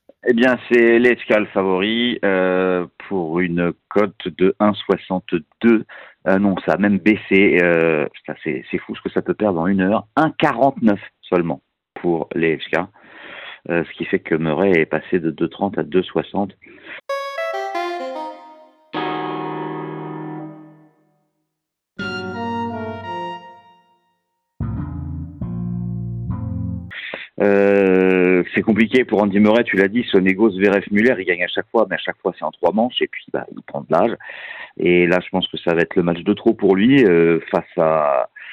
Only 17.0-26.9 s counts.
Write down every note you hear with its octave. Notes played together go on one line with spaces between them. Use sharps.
C#5
E5
G4
F4
C4
D#4
D#3 G3 F#4 G#4
G2 A#2 F#3 G3 F6
A#3 A#5
A3 A#4
F3 A#5
C2 A2 C3 F3
E2 C#3 D4
A#1 F3
F2 A2 C4